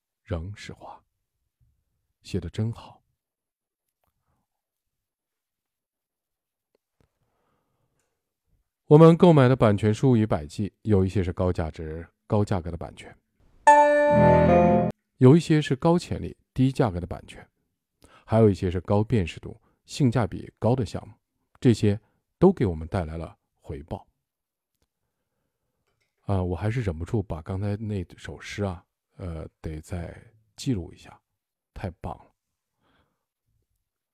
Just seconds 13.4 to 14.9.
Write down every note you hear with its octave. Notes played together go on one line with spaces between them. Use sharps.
D4 A5
E2 B2 G#3
F3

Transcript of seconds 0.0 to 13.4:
仍是花。写的真好。我们购买的版权数以百计，有一些是高价值、高价格的版权，